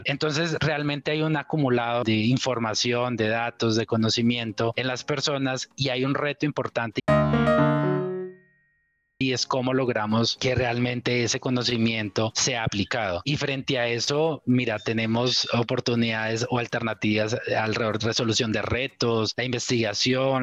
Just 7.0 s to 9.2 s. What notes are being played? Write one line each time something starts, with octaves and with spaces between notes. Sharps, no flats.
D2 D#5
A#3
D#5
D3
F#3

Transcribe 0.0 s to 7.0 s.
Entonces, realmente hay un acumulado de información, de datos, de conocimiento en las personas y hay un reto importante